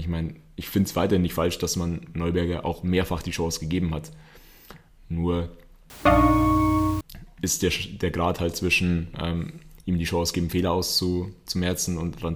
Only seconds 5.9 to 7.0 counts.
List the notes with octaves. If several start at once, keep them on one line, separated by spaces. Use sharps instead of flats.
A#1 F#2 D4 D#4 D#5 F5 C#6